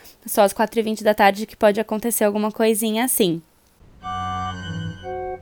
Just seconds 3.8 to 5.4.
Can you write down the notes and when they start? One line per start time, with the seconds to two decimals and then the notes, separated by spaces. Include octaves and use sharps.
4.03 F#2 F#5 D6 F#6 G6
4.63 G#2 E3
5.04 F#4 C5 F#5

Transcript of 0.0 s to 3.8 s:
só às 4h20 da tarde que pode acontecer alguma coisinha assim.